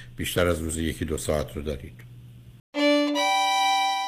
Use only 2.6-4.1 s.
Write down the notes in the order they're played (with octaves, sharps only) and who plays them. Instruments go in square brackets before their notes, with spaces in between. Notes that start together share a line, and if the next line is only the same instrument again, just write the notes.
[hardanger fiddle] D4 D5
G5 B5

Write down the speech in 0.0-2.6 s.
بیشتر از روز یکی دو ساعت رو دارید